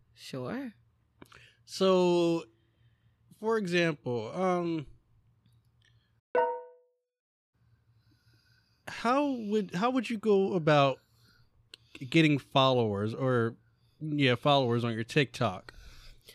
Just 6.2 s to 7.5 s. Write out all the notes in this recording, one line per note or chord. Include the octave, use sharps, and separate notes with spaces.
B4 E5 A#5